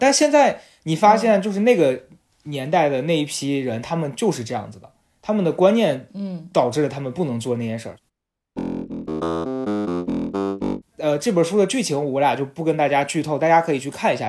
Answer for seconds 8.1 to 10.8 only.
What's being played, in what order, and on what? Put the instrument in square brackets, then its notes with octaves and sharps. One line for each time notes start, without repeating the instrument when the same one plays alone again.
[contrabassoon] F1
E1
D#2
E2
C3
G#2
F2
E1
G2
G1